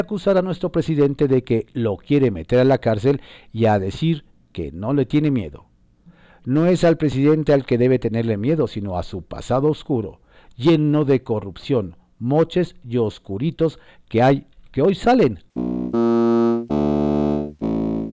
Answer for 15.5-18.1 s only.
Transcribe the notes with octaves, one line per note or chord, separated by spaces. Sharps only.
B1
A#2
D2
A1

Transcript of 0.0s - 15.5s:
a acusar a nuestro presidente de que lo quiere meter a la cárcel y a decir que no le tiene miedo. No es al presidente al que debe tenerle miedo, sino a su pasado oscuro, lleno de corrupción, moches y oscuritos que hay que hoy salen